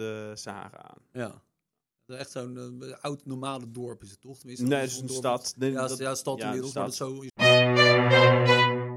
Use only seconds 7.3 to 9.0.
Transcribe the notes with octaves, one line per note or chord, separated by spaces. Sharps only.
B2 D#5
D5
C5
B4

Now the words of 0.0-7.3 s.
de Sahara aan. Ja. Echt zo'n eh, oud normale dorp is het toch? Tenminste, Nee, het is een stad. Nee, Ja, dat- ja, stad ja, inmiddels, maar dat stad. zo is